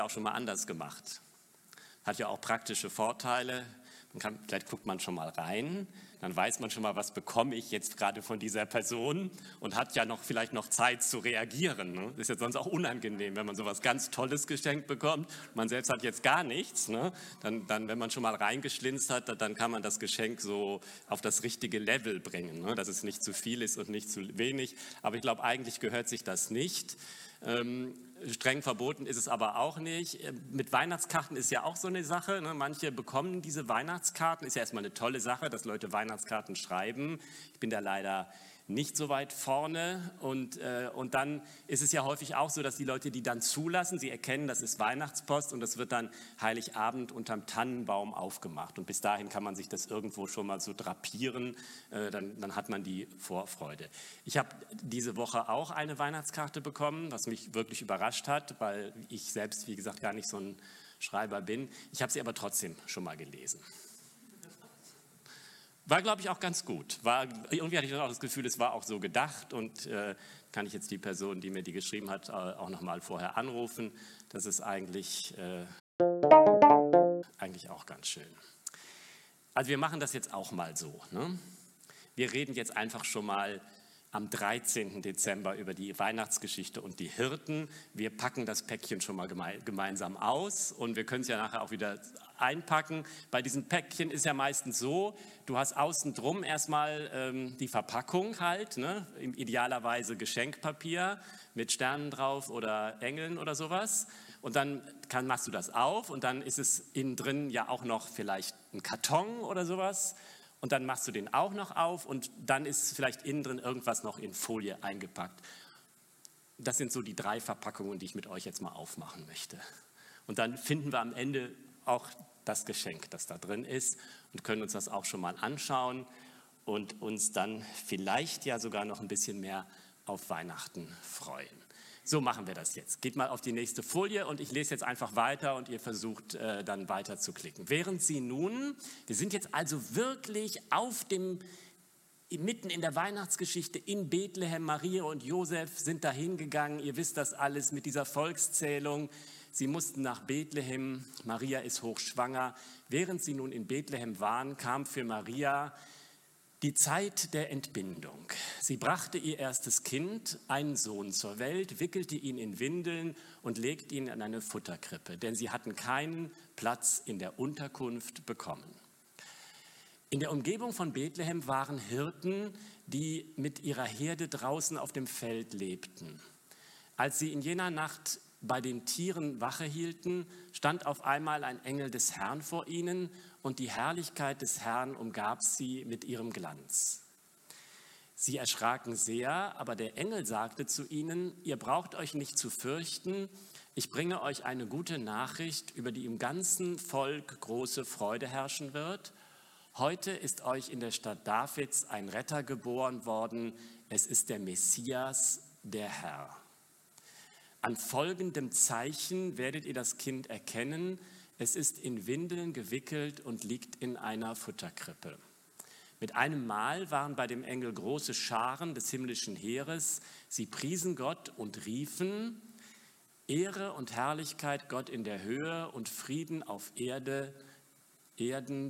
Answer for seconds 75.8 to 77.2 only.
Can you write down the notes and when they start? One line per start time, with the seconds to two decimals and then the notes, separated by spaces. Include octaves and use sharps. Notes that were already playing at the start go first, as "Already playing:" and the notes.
76.00 F3
76.23 D3
76.31 D#4
76.47 G#3
76.62 D4
76.70 D3
76.93 F3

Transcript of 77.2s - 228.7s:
eigentlich auch ganz schön. Also wir machen das jetzt auch mal so. Ne? Wir reden jetzt einfach schon mal am 13. Dezember über die Weihnachtsgeschichte und die Hirten. Wir packen das Päckchen schon mal geme gemeinsam aus und wir können es ja nachher auch wieder einpacken. Bei diesem Päckchen ist ja meistens so, du hast außen drum erstmal ähm, die Verpackung halt, ne? idealerweise Geschenkpapier mit Sternen drauf oder Engeln oder sowas. Und dann kann, machst du das auf und dann ist es innen drin ja auch noch vielleicht ein Karton oder sowas und dann machst du den auch noch auf und dann ist vielleicht innen drin irgendwas noch in Folie eingepackt. Das sind so die drei Verpackungen, die ich mit euch jetzt mal aufmachen möchte. Und dann finden wir am Ende auch das Geschenk, das da drin ist und können uns das auch schon mal anschauen und uns dann vielleicht ja sogar noch ein bisschen mehr auf Weihnachten freuen. So machen wir das jetzt. Geht mal auf die nächste Folie und ich lese jetzt einfach weiter und ihr versucht äh, dann weiter zu klicken. Während Sie nun, wir sind jetzt also wirklich auf dem mitten in der Weihnachtsgeschichte in Bethlehem, Maria und Josef sind dahin gegangen. Ihr wisst das alles mit dieser Volkszählung. Sie mussten nach Bethlehem. Maria ist hochschwanger. Während sie nun in Bethlehem waren, kam für Maria die Zeit der Entbindung. Sie brachte ihr erstes Kind, einen Sohn, zur Welt, wickelte ihn in Windeln und legte ihn in eine Futterkrippe, denn sie hatten keinen Platz in der Unterkunft bekommen. In der Umgebung von Bethlehem waren Hirten, die mit ihrer Herde draußen auf dem Feld lebten. Als sie in jener Nacht bei den Tieren Wache hielten, stand auf einmal ein Engel des Herrn vor ihnen und die Herrlichkeit des Herrn umgab sie mit ihrem Glanz. Sie erschraken sehr, aber der Engel sagte zu ihnen, ihr braucht euch nicht zu fürchten, ich bringe euch eine gute Nachricht, über die im ganzen Volk große Freude herrschen wird. Heute ist euch in der Stadt Davids ein Retter geboren worden, es ist der Messias, der Herr. An folgendem Zeichen werdet ihr das Kind erkennen. Es ist in Windeln gewickelt und liegt in einer Futterkrippe. Mit einem Mal waren bei dem Engel große Scharen des himmlischen Heeres. Sie priesen Gott und riefen, Ehre und Herrlichkeit Gott in der Höhe und Frieden auf Erde, Erden